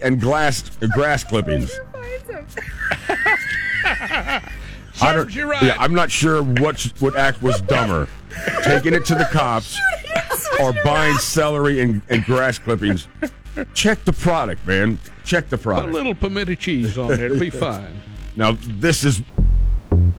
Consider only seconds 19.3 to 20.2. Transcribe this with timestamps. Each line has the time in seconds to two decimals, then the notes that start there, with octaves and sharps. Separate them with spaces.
19.38 F1
19.92 F2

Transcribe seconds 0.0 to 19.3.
and glass, uh, grass clippings. I don't- Serves you right. Yeah, I'm not sure what what act was dumber, taking it to the cops or buying celery and, and grass clippings. Check the product, man. Check the Put a little pimento cheese on there. It'll be fine. Now this is